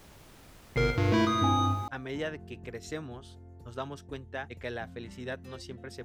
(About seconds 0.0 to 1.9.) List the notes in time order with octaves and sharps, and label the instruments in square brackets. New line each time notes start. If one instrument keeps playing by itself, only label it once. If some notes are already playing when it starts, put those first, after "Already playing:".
[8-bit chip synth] G1 A#4 [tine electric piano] B2 C7
[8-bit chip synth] G2 [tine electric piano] F4
[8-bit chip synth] A3 E4
D#6
[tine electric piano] G2 C4 G#5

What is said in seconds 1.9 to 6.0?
A medida de que crecemos, nos damos cuenta de que la felicidad no siempre se